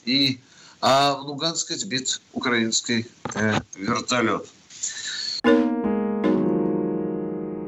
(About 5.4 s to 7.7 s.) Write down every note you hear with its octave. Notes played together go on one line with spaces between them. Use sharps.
A#3 B3 D#4 A#4 C#5
G#3
F#3 B3 D#4 A#4 C#5
D#3
F3